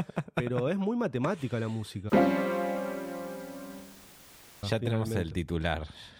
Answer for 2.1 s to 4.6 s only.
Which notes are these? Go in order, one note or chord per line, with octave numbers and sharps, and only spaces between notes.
F3 G3 C4 C#4 F4